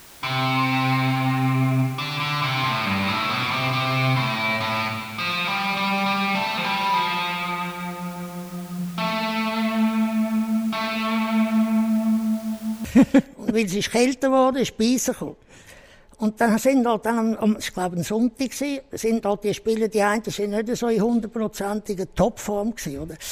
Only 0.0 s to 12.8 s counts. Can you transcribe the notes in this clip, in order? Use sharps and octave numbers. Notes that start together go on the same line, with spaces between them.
C3
D3
D3
C3
A2
G2
A2
B2
C3
C3
A2
A2
F3
G3
G3
G3
A3
F3
G3
F3
A3
A3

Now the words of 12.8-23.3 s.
und weil es ist kälter geworden, ist Beissen gekommen. Und dann sind halt dann, am, ich glaube, ein Sonntag gewesen, sind halt die Spieler, die einen sind nicht so in hundertprozentiger Topform gewesen, oder?